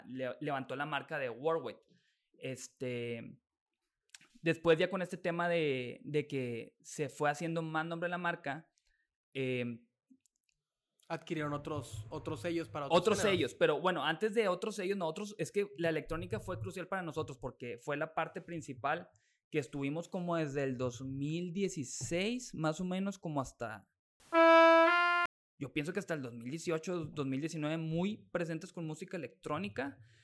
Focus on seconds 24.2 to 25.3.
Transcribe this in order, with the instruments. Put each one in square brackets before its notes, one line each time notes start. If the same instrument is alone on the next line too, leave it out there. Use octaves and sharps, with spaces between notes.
[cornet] E4
F4